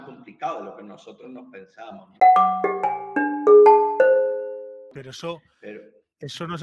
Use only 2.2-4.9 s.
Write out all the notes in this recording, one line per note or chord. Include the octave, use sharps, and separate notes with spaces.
F#5
D6
G4
G#5
D4
G#4
A5
C5